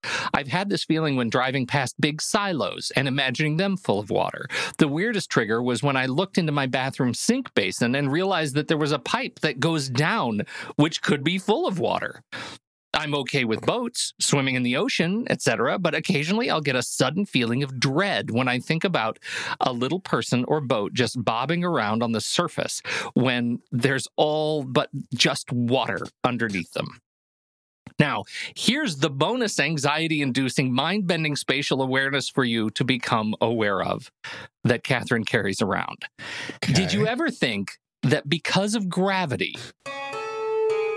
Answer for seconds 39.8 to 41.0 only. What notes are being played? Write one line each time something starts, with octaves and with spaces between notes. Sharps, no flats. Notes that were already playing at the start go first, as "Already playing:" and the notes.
C#4
A4
G#3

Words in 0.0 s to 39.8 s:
I've had this feeling when driving past big silos and imagining them full of water. The weirdest trigger was when I looked into my bathroom sink basin and realized that there was a pipe that goes down, which could be full of water. I'm okay with boats, swimming in the ocean, etc., but occasionally I'll get a sudden feeling of dread when I think about a little person or boat just bobbing around on the surface when there's all but just water underneath them. Now, here's the bonus anxiety inducing, mind bending spatial awareness for you to become aware of that Catherine carries around. Did you ever think that because of gravity,